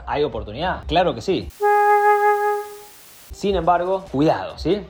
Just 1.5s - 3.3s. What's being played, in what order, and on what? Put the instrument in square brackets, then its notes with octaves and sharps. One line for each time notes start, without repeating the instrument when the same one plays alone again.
[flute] G#4